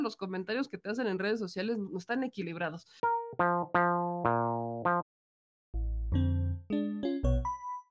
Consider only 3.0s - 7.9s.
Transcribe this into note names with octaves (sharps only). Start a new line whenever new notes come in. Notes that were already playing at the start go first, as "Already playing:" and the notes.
A#4
F3
F3
A#2
F3
A1
F2 D3 C4
G#3 D4
C#4 F4
A#1 B2 B3 C#5
B5